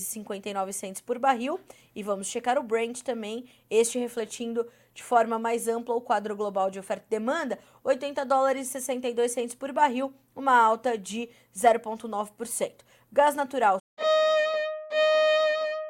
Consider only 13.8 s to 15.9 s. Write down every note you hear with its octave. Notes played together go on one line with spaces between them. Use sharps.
D#5
D#5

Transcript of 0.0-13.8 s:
59 centos por barril. E vamos checar o Brent também, este refletindo de forma mais ampla o quadro global de oferta e demanda, 80 dólares e 62 centos por barril, uma alta de 0,9%. Gás natural